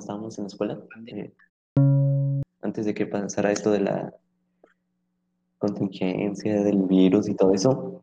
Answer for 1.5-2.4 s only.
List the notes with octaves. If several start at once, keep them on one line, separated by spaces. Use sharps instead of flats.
C#3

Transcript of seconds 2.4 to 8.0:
antes de que pasara esto de la contingencia, del virus y todo eso.